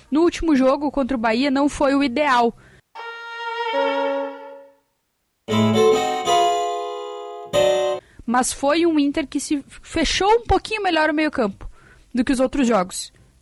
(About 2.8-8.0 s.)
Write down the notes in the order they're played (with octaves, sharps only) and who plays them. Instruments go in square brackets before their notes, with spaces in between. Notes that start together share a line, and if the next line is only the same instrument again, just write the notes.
[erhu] A#4
[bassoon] C#4
[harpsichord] A2 G#3 E4
F#3 A4 C5
C4 D#4 F#4
F4 G#4 B4 F5
F#3 D4 C5 D#5 C6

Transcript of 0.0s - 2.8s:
no último jogo contra o Bahia não foi o ideal.